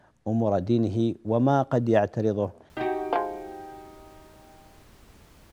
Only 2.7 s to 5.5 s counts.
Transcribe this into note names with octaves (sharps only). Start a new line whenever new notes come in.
D#4 F#4 G4 G5
F3 G#3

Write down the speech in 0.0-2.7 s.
أمور دينه وما قد يعترضه